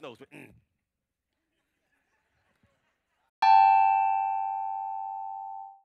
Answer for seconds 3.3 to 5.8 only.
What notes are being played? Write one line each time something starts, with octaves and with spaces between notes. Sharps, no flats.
G5 A5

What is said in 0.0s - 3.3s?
knows, but mm.